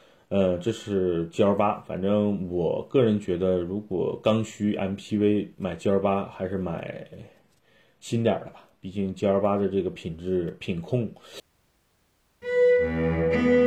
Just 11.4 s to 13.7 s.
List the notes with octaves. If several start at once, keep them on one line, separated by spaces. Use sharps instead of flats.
B4
E2
B3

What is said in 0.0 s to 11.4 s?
呃，这是 G L 八，反正我个人觉得，如果刚需 M P V 买 G L 八，还是买 新点的吧。毕竟 G L 八的这个品质品控